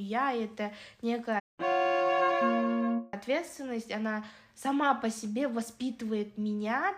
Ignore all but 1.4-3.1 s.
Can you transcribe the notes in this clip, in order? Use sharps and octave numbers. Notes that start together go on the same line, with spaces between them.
F4 C#5 F#5
A#3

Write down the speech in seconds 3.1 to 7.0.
ответственность, она сама по себе воспитывает меня